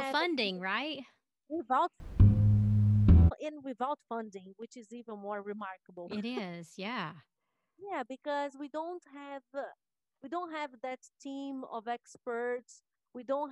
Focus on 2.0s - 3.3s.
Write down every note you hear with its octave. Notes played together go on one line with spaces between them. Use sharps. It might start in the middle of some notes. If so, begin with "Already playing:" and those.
G#2
E2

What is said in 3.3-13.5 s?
and without funding, which is even more remarkable. It is, yeah. yeah, because we don't have we don't have that team of experts. We don't